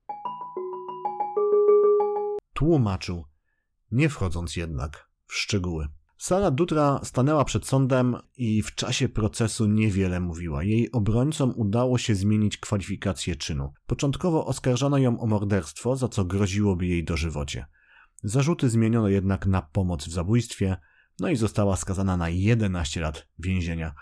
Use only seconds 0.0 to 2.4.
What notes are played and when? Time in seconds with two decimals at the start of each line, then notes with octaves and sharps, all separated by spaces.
0.09 G#5
0.25 B5
0.41 B5
0.57 F#4
0.73 B5
0.88 B5
1.05 G#5
1.20 G#5
1.37 G#4
1.52 G#4
1.68 G#4
1.83 G#4
2.00 G#5
2.16 G#5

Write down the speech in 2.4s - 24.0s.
tłumaczył, nie wchodząc jednak w szczegóły. Sara Dutra stanęła przed sądem i w czasie procesu niewiele mówiła. Jej obrońcom udało się zmienić kwalifikację czynu. Początkowo oskarżano ją o morderstwo, za co groziłoby jej dożywocie. Zarzuty zmieniono jednak na pomoc w zabójstwie, no i została skazana na 11 lat więzienia.